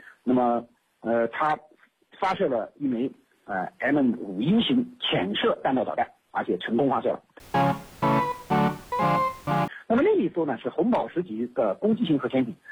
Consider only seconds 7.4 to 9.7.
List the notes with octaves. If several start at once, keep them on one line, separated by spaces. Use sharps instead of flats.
C#3 F3 G#3 G#4
C#3 E3 A3 B4
D3 F#3 A3
B4
D3 F3 G#3 C5
D3 F3 G#3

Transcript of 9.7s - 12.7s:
那么另一艘呢是红宝石级的攻击型核潜艇